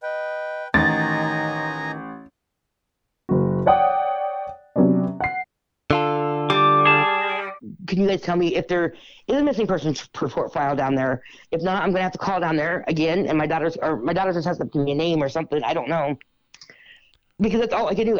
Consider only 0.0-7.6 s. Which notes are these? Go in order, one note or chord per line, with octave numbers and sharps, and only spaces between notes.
B4 D#5 G5
A1 D#3 D#5 G#5 A#5 A6
F#1 A#3 F#4
C#5 D5 F#5 G5 D#6
C3 F#3 B3 C#4 D4
F#5 C7
D3 F4 A4
G3 D6
G#4 A5